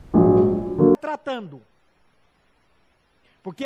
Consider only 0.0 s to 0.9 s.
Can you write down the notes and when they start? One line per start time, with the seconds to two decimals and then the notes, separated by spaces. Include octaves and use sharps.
0.14 A#1 G#2 F#3
0.78 D3 F#3 A#3